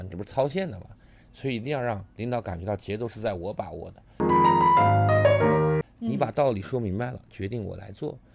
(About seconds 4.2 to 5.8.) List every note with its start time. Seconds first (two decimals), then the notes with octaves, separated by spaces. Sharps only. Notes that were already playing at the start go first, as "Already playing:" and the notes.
Already playing: F2 D#3 G#3
4.29 B5
4.45 A#5
4.61 B5
4.77 G#1 G#2 F#3 F5
5.09 D#5
5.25 C#5
5.40 D#2 D#3 A#3 A#4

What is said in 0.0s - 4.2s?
你这不是操线的吗？所以一定要让领导感觉到节奏是在我把握的。